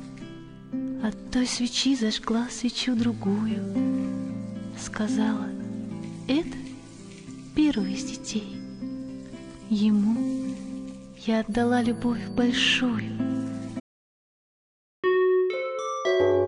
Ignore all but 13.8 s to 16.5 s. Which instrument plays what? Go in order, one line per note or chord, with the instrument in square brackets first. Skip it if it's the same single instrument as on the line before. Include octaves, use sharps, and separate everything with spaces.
[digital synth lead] F#4
[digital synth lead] A4 [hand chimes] C5 E6
[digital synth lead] D6
[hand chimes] F#4 B4 C#5 [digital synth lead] E5
[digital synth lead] G2 [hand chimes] G#4 C#5 G#5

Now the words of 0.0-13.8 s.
От той свечи зажгла свечу другую. Сказала, это первый из детей. Ему я отдала любовь большую,